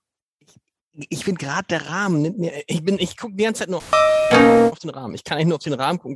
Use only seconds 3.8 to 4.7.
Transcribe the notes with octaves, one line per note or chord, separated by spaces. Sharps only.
D#5 D6 E6
B2 A#3 C#4 D#4